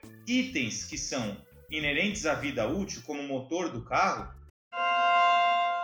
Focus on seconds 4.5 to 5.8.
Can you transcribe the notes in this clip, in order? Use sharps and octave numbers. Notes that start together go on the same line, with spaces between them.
C5 F5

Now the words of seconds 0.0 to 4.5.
itens que são inerentes à vida útil, como o motor do carro,